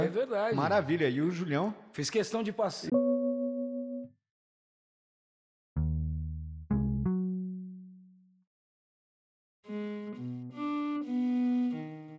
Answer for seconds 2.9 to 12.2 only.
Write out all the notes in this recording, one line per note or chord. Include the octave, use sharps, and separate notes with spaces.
B3 C#5
D#2
C2 G#3
F#3
G#3
B2
D4
B3
D#3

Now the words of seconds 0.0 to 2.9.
É verdade. Maravilha. E o Julião, Fez questão de passar.